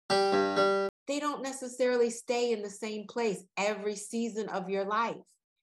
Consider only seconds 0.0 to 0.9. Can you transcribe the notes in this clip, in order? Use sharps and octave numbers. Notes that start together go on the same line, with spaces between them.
G3 G4
G2
G3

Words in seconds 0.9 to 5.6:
They don't necessarily stay in the same place every season of your life.